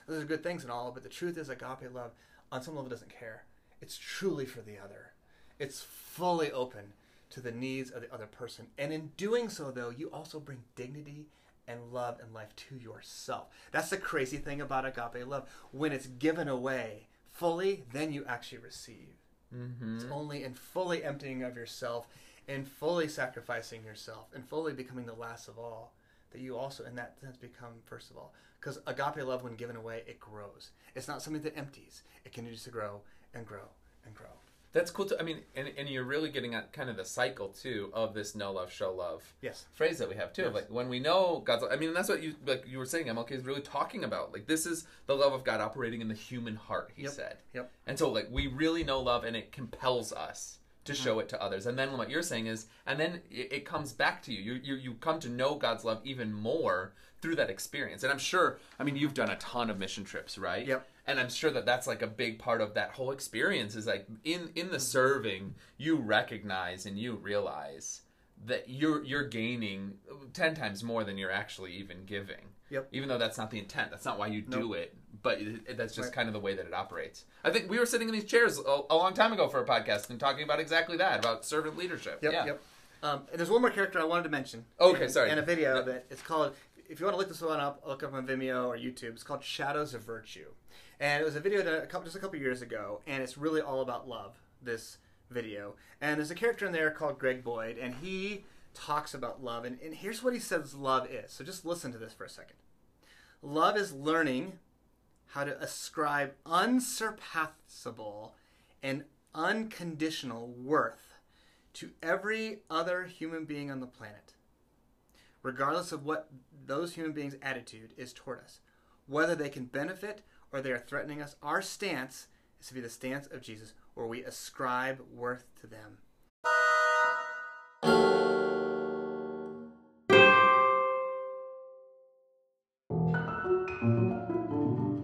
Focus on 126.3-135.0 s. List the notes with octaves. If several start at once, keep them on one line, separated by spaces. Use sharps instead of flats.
B4 D#5 E5 A#5
D#2 F#3 A3 F5
G4 C5
E1
F#6
E6
F#4
D#7
A#2
F#3
F5
E4
D3
B2
G2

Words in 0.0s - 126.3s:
Those are good things and all, but the truth is, agape love on some level doesn't care. It's truly for the other. It's fully open to the needs of the other person, and in doing so, though, you also bring dignity and love and life to yourself. That's the crazy thing about agape love. When it's given away fully, then you actually receive. Mm-hmm. It's only in fully emptying of yourself and fully sacrificing yourself and fully becoming the last of all that you also, in that sense, become first of all. Because agape love, when given away, it grows. It's not something that empties. It continues to grow and grow and grow. That's cool. To, I mean, and, and you're really getting at kind of the cycle too of this know love, show love Yes. phrase that we have too. Yes. Like when we know God's, I mean, that's what you like you were saying. MLK is really talking about. Like this is the love of God operating in the human heart. He Yep. said. Yep. And so like we really know love, and it compels us to mm-hmm. show it to others. And then what you're saying is, and then it, it comes back to you. You you you come to know God's love even more through that experience. And I'm sure. I mean, you've done a ton of mission trips, right? Yep. And i'm sure that that's like a big part of that whole experience is like in in the Mm-hmm. serving you recognize and you realize that you're you're gaining 10 times more than you're actually even giving Yep. even though that's not the intent that's not why you do Nope. it but it, that's just Right. kind of the way that it operates i think we were sitting in these chairs a, a long time ago for a podcast and talking about exactly that about servant leadership Yep. yeah Yep. Um, and there's one more character I wanted to mention. Okay, and, sorry. And a video it. It's called. If you want to look this one up, look up on Vimeo or YouTube. It's called Shadows of Virtue, and it was a video done a couple, just a couple years ago, and it's really all about love. This video, and there's a character in there called Greg Boyd, and he talks about love, and, and here's what he says love is. So just listen to this for a second. Love is learning how to ascribe unsurpassable and unconditional worth to every other human being on the planet, regardless of what those human beings' attitude is toward us. Whether they can benefit or they are threatening us, our stance is to be the stance of Jesus, where we ascribe worth to them.